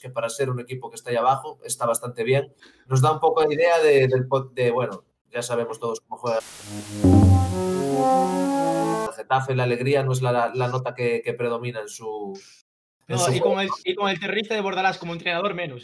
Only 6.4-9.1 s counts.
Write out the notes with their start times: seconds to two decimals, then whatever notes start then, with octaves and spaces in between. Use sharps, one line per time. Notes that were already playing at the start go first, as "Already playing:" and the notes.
6.61 G#2
6.83 G#2
7.03 F#2 C4
7.13 G#2
7.23 F#2 C4
7.46 F#3
7.68 C#3
7.90 C4
8.10 F#3
8.32 C#4
8.53 E3
8.75 A3